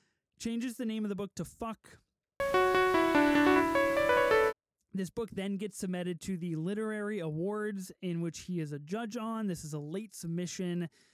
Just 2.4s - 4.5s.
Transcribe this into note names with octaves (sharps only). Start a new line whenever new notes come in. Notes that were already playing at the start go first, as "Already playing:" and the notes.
Already playing: C#5
F#4
F#4
E4
D4
D4
F#4
E4
C#5
D5
B4
C#5
A4